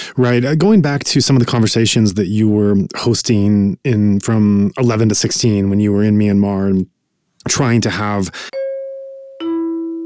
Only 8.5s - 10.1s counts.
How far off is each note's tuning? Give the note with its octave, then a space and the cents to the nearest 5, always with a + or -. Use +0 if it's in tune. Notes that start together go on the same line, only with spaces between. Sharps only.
C#5 -45
E4 +0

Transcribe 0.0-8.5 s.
right. Uh, going back to some of the conversations that you were hosting in from 11 to 16 when you were in Myanmar and trying to have